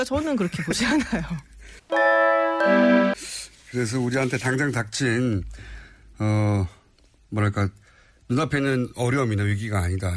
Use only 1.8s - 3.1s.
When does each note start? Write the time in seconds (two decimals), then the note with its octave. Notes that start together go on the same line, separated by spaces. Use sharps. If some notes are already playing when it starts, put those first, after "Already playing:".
1.92 E4 C#5 G#5 A6
2.60 G3 B3 G4 D5 G6